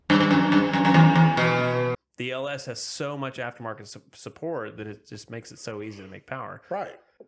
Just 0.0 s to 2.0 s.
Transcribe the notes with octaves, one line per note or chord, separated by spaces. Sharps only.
G2
G2
F#2
G2
F#2
F#2
E2
E2
B2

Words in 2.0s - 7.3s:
the LS has so much aftermarket su- support that it just makes it so easy to make power. Right.